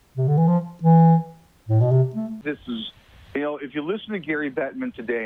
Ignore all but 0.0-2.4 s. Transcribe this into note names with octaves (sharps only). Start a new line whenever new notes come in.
C3
D3
E3
F3
E3
A2
B2
C3
A3